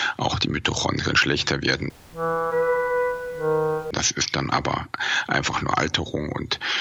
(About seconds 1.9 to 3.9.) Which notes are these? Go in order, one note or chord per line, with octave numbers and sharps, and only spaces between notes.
E3
B4
D#3